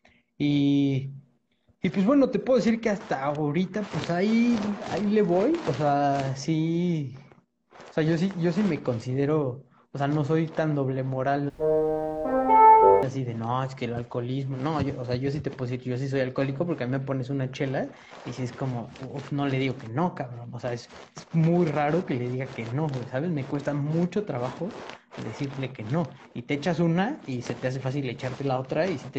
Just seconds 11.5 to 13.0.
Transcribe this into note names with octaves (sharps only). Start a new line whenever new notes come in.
D#3
C4
A4
G2